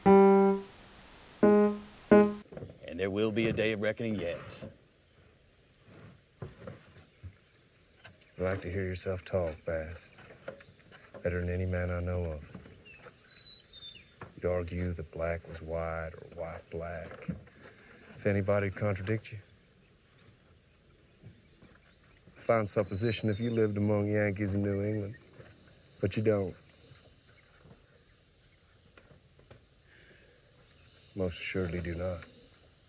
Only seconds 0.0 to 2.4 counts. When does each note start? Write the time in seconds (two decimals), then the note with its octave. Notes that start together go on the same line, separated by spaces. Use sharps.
0.06 G3
1.43 G#3
2.11 G#3